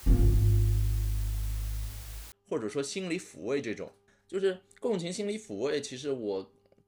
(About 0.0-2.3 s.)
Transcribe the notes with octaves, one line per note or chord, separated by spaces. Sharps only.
G#1 F4